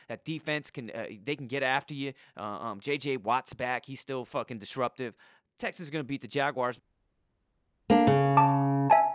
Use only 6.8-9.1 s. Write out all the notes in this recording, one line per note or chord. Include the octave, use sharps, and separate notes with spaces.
A#3 D4
C#3
A5 D6
E5 G#5 A5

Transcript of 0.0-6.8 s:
That defense can uh, they can get after you. Uh, um, J.J. Watt's back. He's still fucking disruptive. Texas is gonna beat the Jaguars.